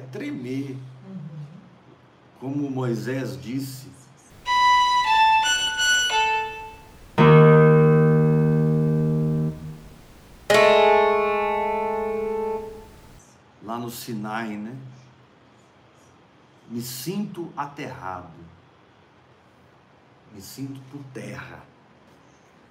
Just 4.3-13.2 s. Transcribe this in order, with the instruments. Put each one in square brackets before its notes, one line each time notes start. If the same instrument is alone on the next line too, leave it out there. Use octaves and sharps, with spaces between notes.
[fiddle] B5
A5
F#6
F#6
A4
[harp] D#2 D#3
[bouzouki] G#3 A3